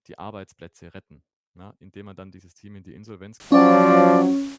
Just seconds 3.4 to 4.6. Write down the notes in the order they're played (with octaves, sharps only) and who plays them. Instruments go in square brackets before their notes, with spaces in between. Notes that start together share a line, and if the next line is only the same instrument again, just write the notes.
[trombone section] F3 F#3 [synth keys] C#4 [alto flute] D5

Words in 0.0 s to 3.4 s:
die Arbeitsplätze retten. Ja, indem man dann dieses Team in die Insolvenz